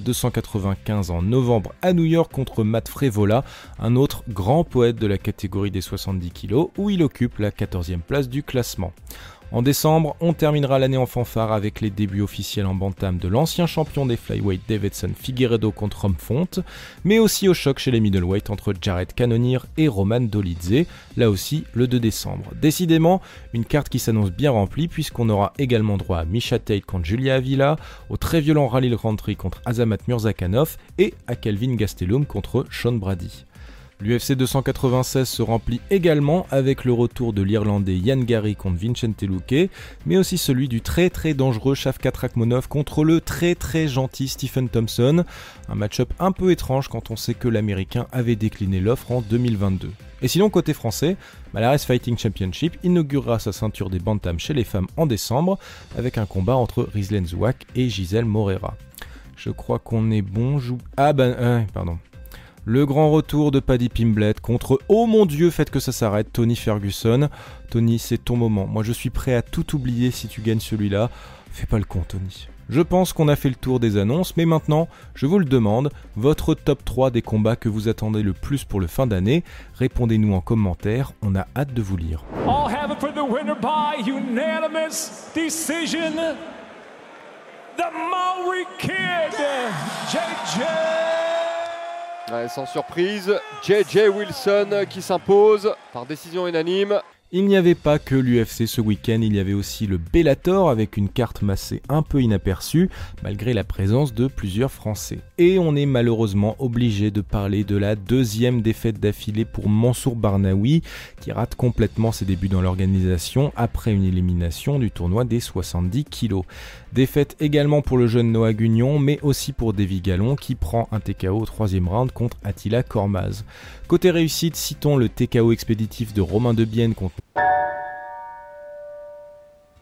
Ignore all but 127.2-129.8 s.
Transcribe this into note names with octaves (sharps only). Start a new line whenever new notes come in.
D5 F#5 A#5 G#6 A6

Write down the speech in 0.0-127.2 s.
295 en novembre à New York contre Matt Frevola, un autre grand poète de la catégorie des 70 kg, où il occupe la 14e place du classement. En décembre, on terminera l'année en fanfare avec les débuts officiels en bantam de l'ancien champion des flyweight Davidson Figueredo contre Font, mais aussi au choc chez les middleweight entre Jared Cannonier et Roman Dolidze, là aussi le 2 décembre. Décidément, une carte qui s'annonce bien remplie puisqu'on aura également droit à Misha Tate contre Julia Avila, au très violent Rallye Rantry contre Azamat Murzakanov et à Kelvin Gastelum contre Sean Brady. L'UFC 296 se remplit également avec le retour de l'Irlandais Yann Gary contre Vincente Luque, mais aussi celui du très très dangereux Shavkat Rakhmonov contre le très très gentil Stephen Thompson. Un match-up un peu étrange quand on sait que l'Américain avait décliné l'offre en 2022. Et sinon, côté français, Malares Fighting Championship inaugurera sa ceinture des Bantam chez les femmes en décembre avec un combat entre Rizlen Zouak et Gisèle Morera. Je crois qu'on est bon. Ah ben, euh, pardon. Le grand retour de Paddy Pimblett contre Oh mon dieu, faites que ça s'arrête, Tony Ferguson. Tony, c'est ton moment. Moi, je suis prêt à tout oublier si tu gagnes celui-là. Fais pas le con, Tony. Je pense qu'on a fait le tour des annonces, mais maintenant, je vous le demande, votre top 3 des combats que vous attendez le plus pour le fin d'année, répondez-nous en commentaire, on a hâte de vous lire. Sans surprise, JJ Wilson qui s'impose par décision unanime. Il n'y avait pas que l'UFC ce week-end, il y avait aussi le Bellator avec une carte massée un peu inaperçue malgré la présence de plusieurs Français. Et on est malheureusement obligé de parler de la deuxième défaite d'affilée pour Mansour Barnaoui qui rate complètement ses débuts dans l'organisation après une élimination du tournoi des 70 kilos. Défaite également pour le jeune Noah Gugnon mais aussi pour Davy Gallon qui prend un TKO au troisième round contre Attila Kormaz. Côté réussite, citons le TKO expéditif de Romain Debienne contre